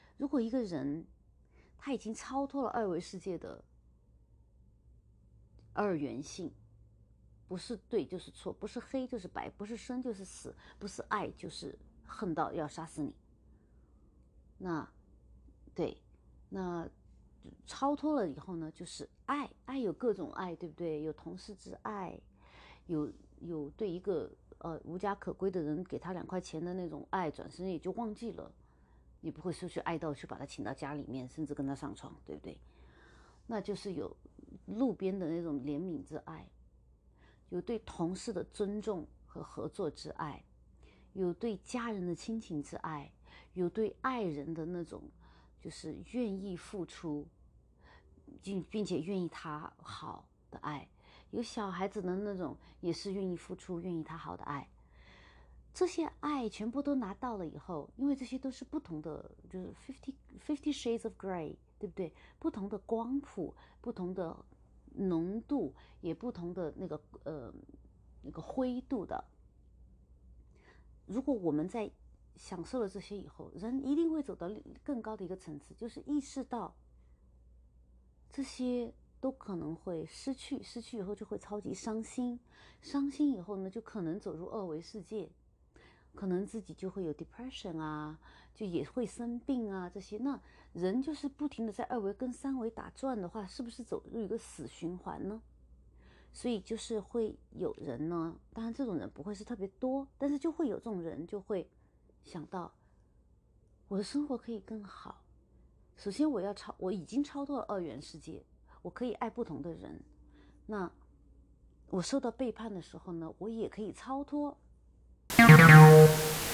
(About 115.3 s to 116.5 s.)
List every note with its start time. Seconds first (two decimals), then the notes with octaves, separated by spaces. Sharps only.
115.39 A#3
115.49 D#3
115.59 E3
115.69 D#3